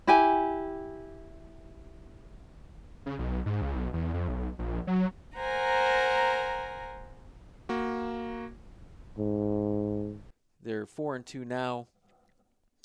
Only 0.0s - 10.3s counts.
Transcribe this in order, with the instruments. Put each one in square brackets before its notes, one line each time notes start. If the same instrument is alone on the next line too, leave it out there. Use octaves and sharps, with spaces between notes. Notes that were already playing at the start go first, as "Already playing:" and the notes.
[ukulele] E4 G4 G#5
[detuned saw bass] C#3
B1
G#2
C#2
B1
E2
F2
B1
A#1
F#3
[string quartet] A#4 C5 F#5 G#5 A#5
[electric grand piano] A#3 F#4
[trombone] G#2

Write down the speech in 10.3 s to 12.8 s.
They're four and two now.